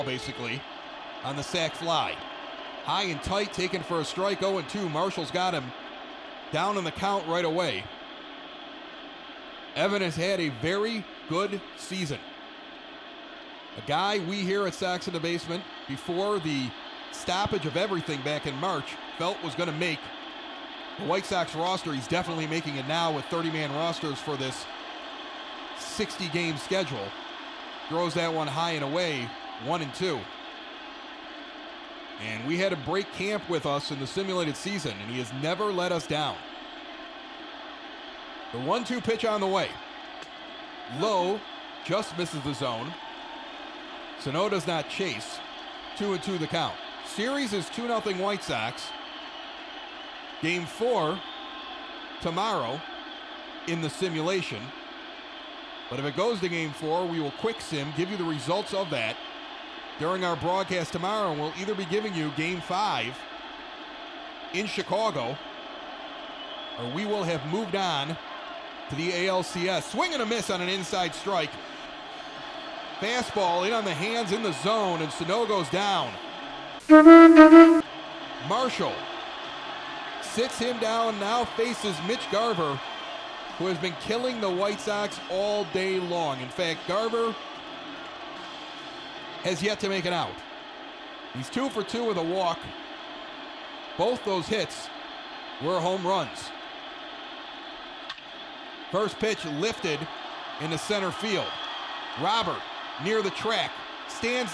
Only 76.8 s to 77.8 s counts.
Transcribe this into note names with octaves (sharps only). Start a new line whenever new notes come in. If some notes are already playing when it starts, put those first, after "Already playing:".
D#4
E4
D#4
E4